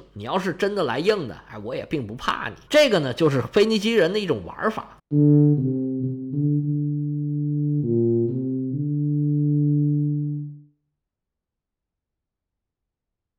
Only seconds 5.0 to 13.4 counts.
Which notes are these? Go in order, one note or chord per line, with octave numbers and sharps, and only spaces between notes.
D3
C3
C3
D3
D3
A#2
C3
D3